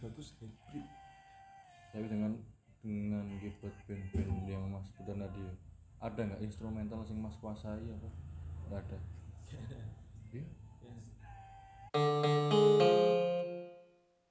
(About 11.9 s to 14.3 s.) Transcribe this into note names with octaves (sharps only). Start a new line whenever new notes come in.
D3
D3
G#3
F3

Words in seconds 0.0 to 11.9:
bagus hybrid. Tapi dengan dengan keyboard band-band yang mas sebutkan tadi ada nggak instrumental yang mas kuasai apa? Nggak ada. Iya. Ya.